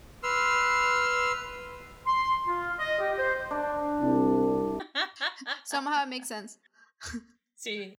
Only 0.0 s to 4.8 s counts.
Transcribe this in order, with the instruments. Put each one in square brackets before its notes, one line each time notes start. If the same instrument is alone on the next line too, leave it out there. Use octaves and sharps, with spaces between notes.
[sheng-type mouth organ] B4 C6 E6 F6
[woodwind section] C6
F4
D#5
G4
C5
[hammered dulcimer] D4
[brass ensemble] C2